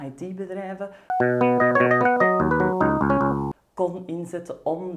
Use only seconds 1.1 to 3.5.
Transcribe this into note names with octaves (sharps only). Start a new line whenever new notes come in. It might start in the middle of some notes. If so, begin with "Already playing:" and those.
Already playing: F#5
B2
B3
B2 D#5
B2 C#5
D#5
B3 F#5
F#3 D#5
D#2
B4
F#3
C#2 D#4
C#2
C#4
C#2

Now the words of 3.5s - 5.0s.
kon inzetten om